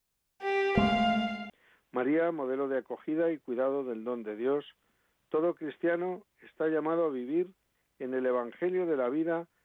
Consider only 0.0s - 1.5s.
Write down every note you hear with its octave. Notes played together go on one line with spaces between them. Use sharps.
G4
G#3 A3 F5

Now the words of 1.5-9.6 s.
María, modelo de acogida y cuidado del don de Dios, todo cristiano está llamado a vivir en el Evangelio de la vida